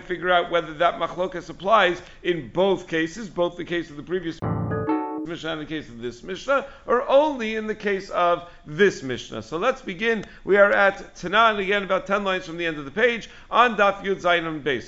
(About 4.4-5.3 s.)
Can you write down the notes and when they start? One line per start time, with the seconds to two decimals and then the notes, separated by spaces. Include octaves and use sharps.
4.42 A1 F2 D3 C#4 C6
4.70 A4 C5 D5
4.87 D#4 F#4 A4 C#5 A5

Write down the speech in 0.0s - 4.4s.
figure out whether that Machlokas applies in both cases, both the case of the previous